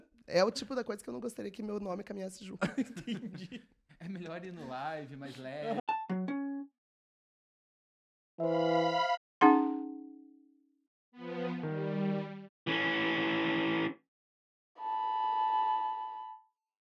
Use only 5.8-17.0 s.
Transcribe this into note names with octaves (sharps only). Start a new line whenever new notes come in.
A5
F#3
C#4
E3 C5 E5 F5 B5
C#4 D#4 G#4 F#5 C6
F3 B3
D#3 G3
E3 C#4
A5 B5